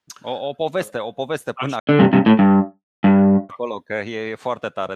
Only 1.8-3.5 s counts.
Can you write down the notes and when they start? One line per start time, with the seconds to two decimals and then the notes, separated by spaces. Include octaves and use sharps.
1.89 D3
1.99 G2 C3
2.13 G2 C3
2.26 A2
2.39 G2
3.04 G2